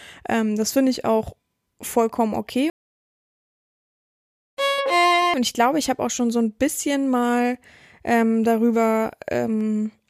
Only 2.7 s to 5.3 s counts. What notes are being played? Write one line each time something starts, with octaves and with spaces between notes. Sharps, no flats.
C#5
F4